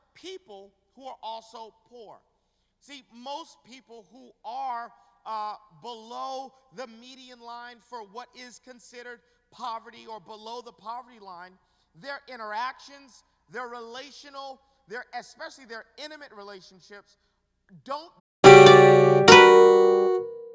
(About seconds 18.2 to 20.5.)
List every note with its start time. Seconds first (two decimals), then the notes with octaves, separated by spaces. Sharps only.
18.44 C#3 G3 F#4 G4 D6
18.66 D5
19.28 F#4 A#4 B4